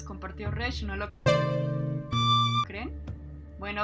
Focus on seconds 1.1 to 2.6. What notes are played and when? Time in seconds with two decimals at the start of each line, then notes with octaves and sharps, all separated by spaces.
1.26 C3 D#3 A3 C5 D5
2.13 A#2 D6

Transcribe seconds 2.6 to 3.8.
creen? Bueno,